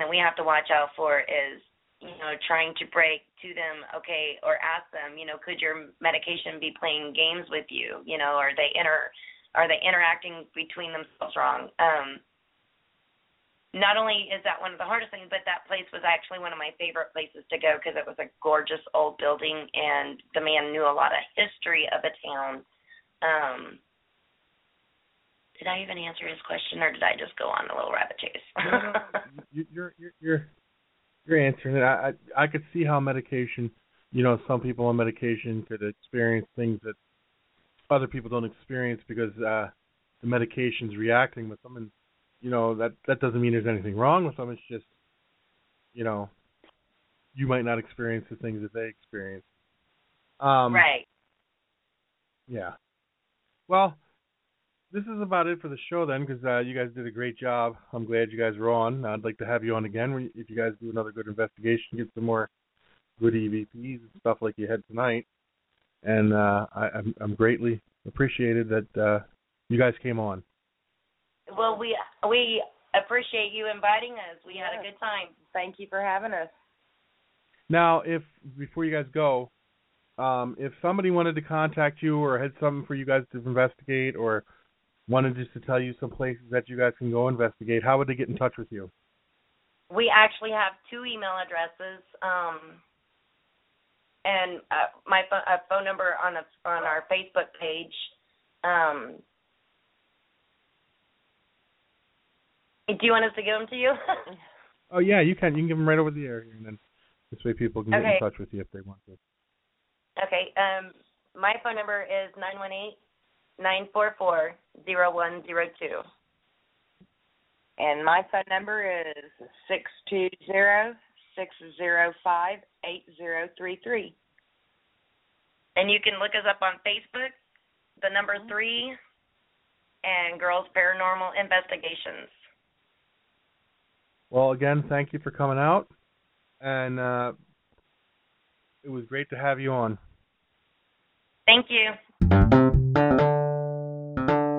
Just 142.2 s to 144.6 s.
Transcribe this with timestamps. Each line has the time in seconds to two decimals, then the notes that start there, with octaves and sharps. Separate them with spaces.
142.21 F2
142.31 G2
142.41 A2
142.52 C3
142.74 C3
142.95 D3
143.10 C3
143.18 D3
144.17 C3
144.28 D3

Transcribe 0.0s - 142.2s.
that we have to watch out for is you know, trying to break to them, okay, or ask them, you know, could your medication be playing games with you? You know, are they inter are they interacting between themselves wrong? Um not only is that one of the hardest things, but that place was actually one of my favorite places to go because it was a gorgeous old building and the man knew a lot of history of the town. Um did I even answer his question or did I just go on a little rabbit chase? you, you're you're you're you're answering it. I, I I could see how medication, you know, some people on medication could experience things that other people don't experience because uh the medication's reacting with them, and you know that that doesn't mean there's anything wrong with them. It's just, you know, you might not experience the things that they experience. Um, right. Yeah. Well, this is about it for the show then, because uh, you guys did a great job. I'm glad you guys were on. I'd like to have you on again if you guys do another good investigation, get some more good EVPs and stuff like you had tonight. And uh, I, I'm, I'm greatly appreciated that uh, you guys came on. Well, we we appreciate you inviting us. We had a good time. Thank you for having us. Now, if before you guys go, um, if somebody wanted to contact you or had something for you guys to investigate or wanted just to tell you some places that you guys can go investigate, how would they get in touch with you? We actually have two email addresses, um, and uh, my phone, uh, phone number on a, on our Facebook page. Um, do you want us to give them to you? oh yeah, you can. You can give them right over the air, and then this way people can get in touch with you if they want to. okay. Um, my phone number is nine one eight nine four four zero one zero two. And my phone number is six two zero six zero five eight zero three three. And you can look us up on Facebook, the number three, and Girls Paranormal Investigations. Well, again, thank you for coming out, and uh, it was great to have you on. Thank you.